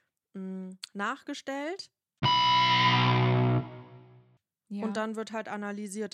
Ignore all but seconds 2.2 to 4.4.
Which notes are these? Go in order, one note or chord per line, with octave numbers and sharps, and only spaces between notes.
B1 B5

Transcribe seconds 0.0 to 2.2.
mh, nachgestellt.